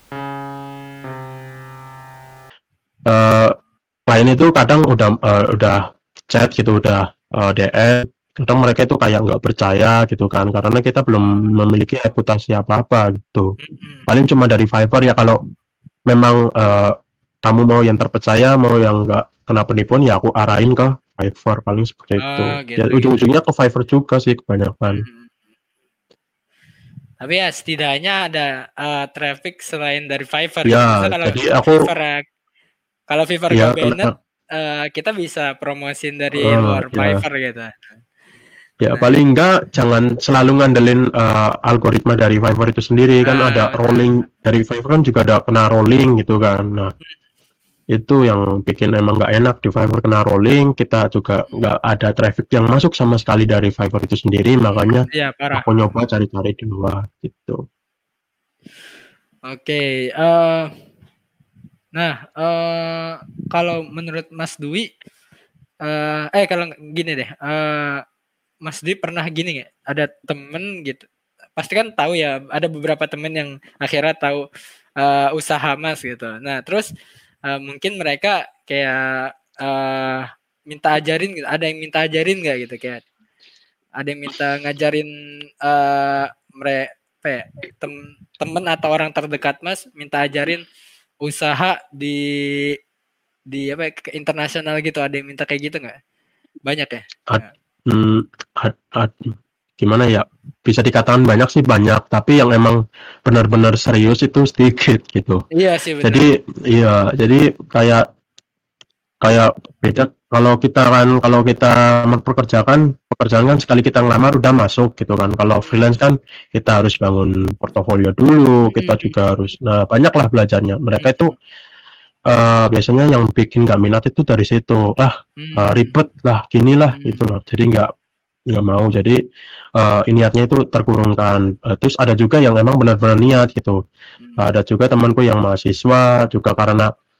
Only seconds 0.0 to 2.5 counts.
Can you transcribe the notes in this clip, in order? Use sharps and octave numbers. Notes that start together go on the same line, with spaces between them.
C#3
C3